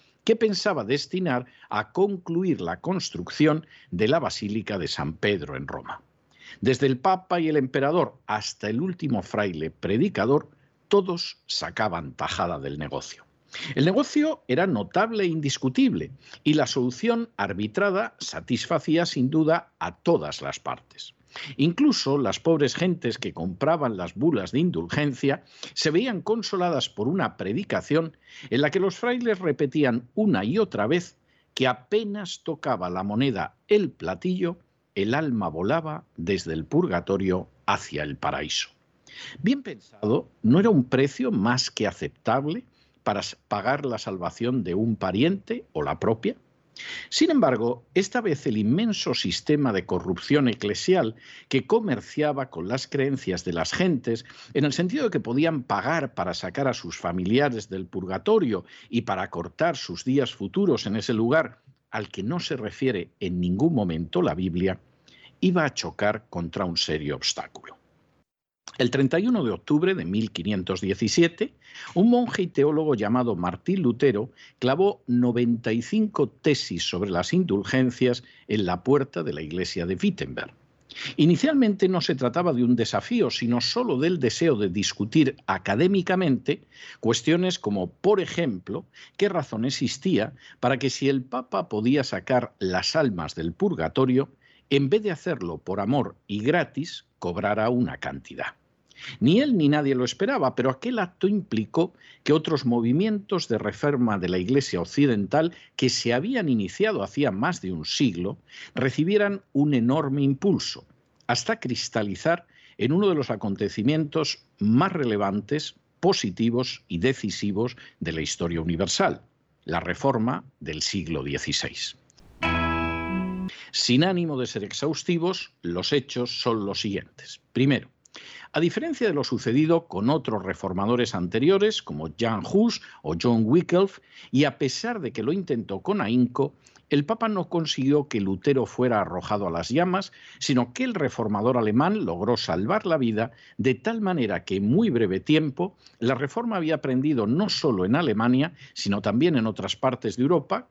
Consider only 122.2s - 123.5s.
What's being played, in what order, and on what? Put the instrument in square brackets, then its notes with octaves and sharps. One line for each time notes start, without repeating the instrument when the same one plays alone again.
[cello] E2 [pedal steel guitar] E4 G#5
[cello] F#3